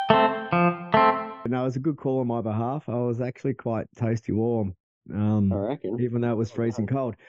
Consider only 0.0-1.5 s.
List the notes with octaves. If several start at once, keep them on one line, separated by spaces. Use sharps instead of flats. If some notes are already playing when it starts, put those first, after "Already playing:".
Already playing: G5
A3 C4
F3
A3 C4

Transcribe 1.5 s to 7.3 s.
No, it was a good call on my behalf. I was actually quite toasty warm. Um, I reckon. Even though it was freezing cold.